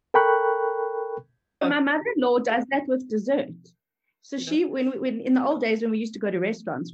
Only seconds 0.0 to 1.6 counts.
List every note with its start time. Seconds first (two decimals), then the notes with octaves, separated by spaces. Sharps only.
0.14 A4 A#4 G5 B5 C#6 F#6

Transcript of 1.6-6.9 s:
So my mother-in-law does that with dessert. So yeah. she, when, we, when in the old days when we used to go to restaurants,